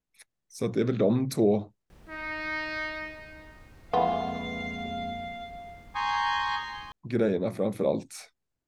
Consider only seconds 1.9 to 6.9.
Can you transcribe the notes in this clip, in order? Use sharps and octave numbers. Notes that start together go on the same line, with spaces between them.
D#4
F2 E3 G#3 A#3 B3 F4 F5
G#5 A#5 C6 C#6 D#6 G6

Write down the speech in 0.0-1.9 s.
så att det är väl de två